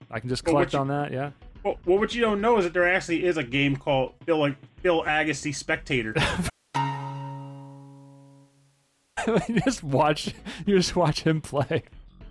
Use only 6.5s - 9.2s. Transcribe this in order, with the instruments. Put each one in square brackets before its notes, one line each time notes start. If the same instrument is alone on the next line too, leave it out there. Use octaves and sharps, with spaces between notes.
[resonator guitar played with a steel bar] C#3 A#5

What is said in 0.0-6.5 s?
I can just Well, collect you- on that. Yeah. Well, well, what you don't know is that there actually is a game called Phil, like Phil Agassi Spectator.